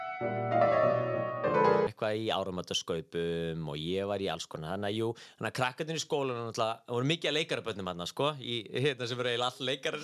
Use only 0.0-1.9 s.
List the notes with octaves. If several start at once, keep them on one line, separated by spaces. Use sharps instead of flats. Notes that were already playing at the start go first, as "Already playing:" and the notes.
Already playing: E5 F#5
A#2 G3
A2 E3 G3 D#5 F5
D5 E5
C#5 D#5
B2 F#3
A2 F#3
D3 F3 G#3 C5 D5
A4 B4
G#4 A#4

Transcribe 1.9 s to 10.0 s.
eitthvað í áramöndasköpum og ég var í alls konar, þannig að jú þannig að krakkarnir í skólanum náttúrulega, voru mikið að leikaraböndum hann, sko, í hérna sem eru all leikarar